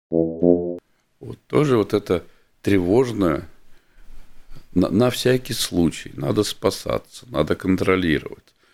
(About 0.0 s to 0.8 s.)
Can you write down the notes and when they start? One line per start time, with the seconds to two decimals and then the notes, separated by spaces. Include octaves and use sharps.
0.12 E2
0.42 F2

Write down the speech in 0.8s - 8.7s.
Вот тоже вот это тревожное на, на всякий случай. Надо спасаться, надо контролировать,